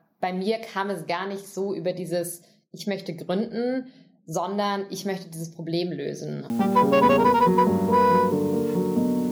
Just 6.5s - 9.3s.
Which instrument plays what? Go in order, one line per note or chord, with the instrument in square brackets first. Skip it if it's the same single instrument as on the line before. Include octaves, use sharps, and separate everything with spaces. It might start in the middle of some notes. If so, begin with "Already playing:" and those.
Already playing: [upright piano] A#2
[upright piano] G3 [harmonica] G4
[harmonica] B4
[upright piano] C#3
[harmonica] C#5
[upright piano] E2 [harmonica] B4
[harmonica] C#5
A#4
[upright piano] A#3 [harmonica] B4
[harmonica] A#4
B4
[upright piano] F#3
[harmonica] B4
[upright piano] G2
[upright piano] A#3 [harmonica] B4
[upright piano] F#3
D3
A#3
F#3
B2